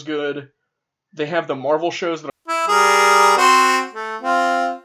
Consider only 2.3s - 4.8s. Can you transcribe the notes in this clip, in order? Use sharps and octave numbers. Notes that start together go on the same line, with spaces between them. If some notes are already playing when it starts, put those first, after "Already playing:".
E4
G3 G#4 A#4
C4 F#4 C5
A3
C4 F4